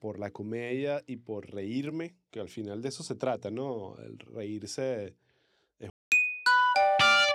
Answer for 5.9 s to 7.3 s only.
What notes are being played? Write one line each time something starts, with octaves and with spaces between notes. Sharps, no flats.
D#7
B5 F#6
D5 G5
D5 F6